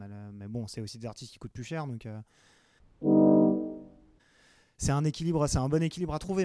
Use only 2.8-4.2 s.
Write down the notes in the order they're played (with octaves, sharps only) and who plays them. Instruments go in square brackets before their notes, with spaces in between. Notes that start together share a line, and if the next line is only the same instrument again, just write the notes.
[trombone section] D3 G3 B3 D#4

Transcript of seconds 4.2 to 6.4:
c'est un équilibre, c'est un bon équilibre à trouver.